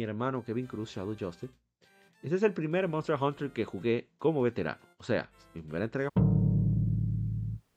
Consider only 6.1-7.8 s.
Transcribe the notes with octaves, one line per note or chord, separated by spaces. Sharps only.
A1 D3 D#3 F#3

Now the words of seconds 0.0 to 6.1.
hermano Kevin Cruz, Shadow Justice. Este es el primer Monster Hunter que jugué como veterano. O sea, mi primera entrega